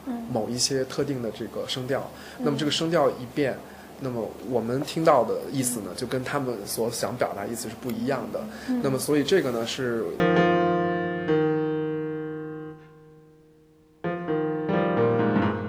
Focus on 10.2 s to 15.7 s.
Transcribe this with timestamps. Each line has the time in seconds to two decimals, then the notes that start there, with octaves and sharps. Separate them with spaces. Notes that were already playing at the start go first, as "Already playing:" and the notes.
Already playing: D#3 F3
10.36 F3
11.28 D#3
14.04 F3
14.28 D#3
14.69 G3
14.73 F3
14.97 A#2
15.19 G#2
15.36 G2
15.42 G#2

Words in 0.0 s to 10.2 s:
某一些特定的这个声调。那么这个声调一变。那么我们听到的意思呢，就跟他们所想表达意思是不一样的。那么所以这个呢，是